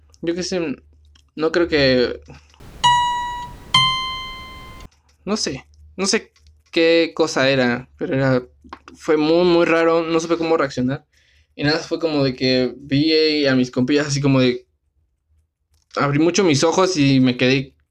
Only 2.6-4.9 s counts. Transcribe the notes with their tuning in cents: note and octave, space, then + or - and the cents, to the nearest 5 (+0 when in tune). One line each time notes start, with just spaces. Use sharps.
B5 -35
C6 -10